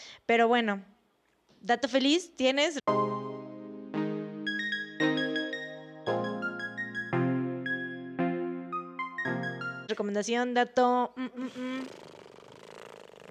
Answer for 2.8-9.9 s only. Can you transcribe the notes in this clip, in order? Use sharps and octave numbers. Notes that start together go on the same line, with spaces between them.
C3 G#3 D#4 C6
D#3 G#3 D#4
G#6
A#6
G#6
D#3 C4 D#4 A#6
G#6
G#6
A#6
A#2 F3 G#3 C4 F4 G#6
G#6
F6
G#6
A#6
G#6
C3 F3 C4 F4
G#6
F3 C4 F4
D#6
C6
A#6
C3 F3 A#3 G#6
G#6
F6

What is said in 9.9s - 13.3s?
Recomendación, dato... mm, mm, mm.